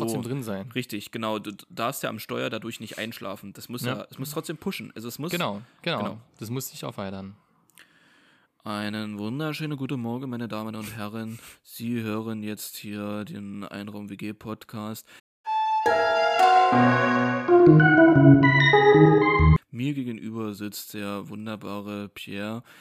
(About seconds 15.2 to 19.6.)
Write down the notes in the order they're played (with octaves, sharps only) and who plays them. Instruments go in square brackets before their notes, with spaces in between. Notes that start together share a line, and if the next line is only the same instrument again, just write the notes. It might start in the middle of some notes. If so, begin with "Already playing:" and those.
[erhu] A5
[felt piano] A#4 E5 [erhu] F5 [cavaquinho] G#5
[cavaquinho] F#4 C5
[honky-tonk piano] B2 [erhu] C#5
[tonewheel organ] F4
D#3
F#5
E4
C#3
B5
A#6
G#4
D#3
G#4
C6
D#2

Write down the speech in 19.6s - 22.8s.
Mir gegenüber sitzt der wunderbare Pierre